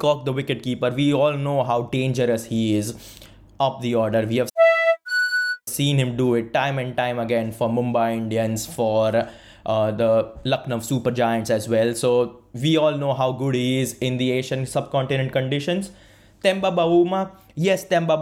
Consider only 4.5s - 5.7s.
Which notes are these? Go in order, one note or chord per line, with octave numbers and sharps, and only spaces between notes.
E5
F#6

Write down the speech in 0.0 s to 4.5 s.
Kock, the wicketkeeper, we all know how dangerous he is up the order. We have